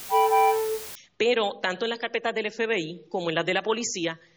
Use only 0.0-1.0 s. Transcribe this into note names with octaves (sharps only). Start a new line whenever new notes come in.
A4 G5 B5
G5 B5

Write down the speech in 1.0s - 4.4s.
pero tanto en las carpetas del FBI como en las de la policía